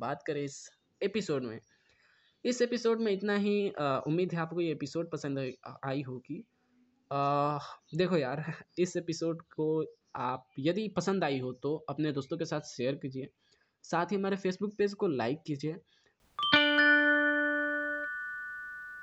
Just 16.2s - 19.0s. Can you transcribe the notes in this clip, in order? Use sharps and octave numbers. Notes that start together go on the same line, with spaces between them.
D6 G7
D4 D5
F#6 A6